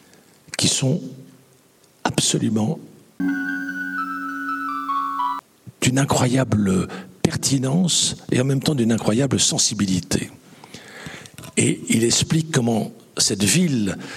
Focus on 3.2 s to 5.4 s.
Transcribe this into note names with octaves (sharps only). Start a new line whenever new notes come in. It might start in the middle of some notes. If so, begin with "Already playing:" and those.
Already playing: F#3 C#4 G6
F#6
G6
F#6
E6
F#6
E6
D6
C#6
B5